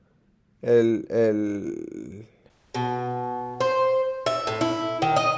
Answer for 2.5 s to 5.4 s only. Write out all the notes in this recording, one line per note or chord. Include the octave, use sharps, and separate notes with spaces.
B2
C5
E5
A2
E4
D#3
D#5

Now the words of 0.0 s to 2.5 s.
el, el,